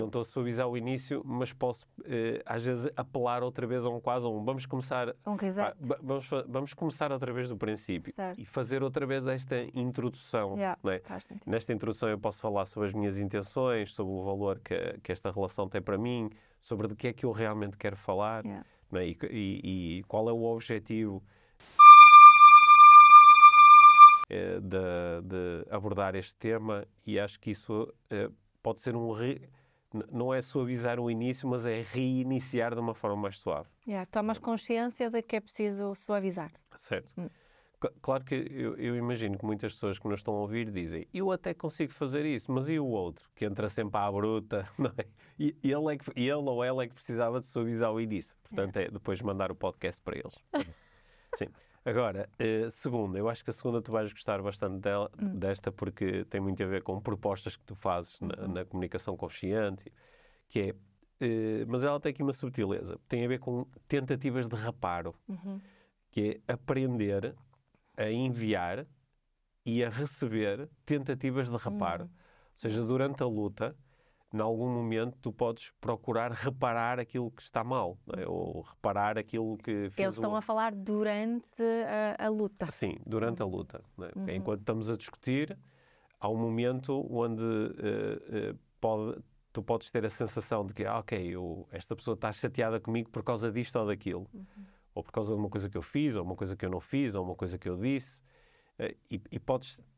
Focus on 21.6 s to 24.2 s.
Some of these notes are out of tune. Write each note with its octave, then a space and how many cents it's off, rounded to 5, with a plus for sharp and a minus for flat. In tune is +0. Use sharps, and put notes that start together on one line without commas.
D6 +25